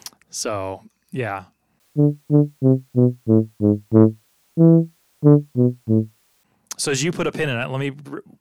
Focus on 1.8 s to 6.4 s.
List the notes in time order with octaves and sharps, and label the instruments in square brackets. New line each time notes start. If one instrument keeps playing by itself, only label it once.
[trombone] D3
D3
C3
B2
A2
G#2
A2
E3
D3
B2
A2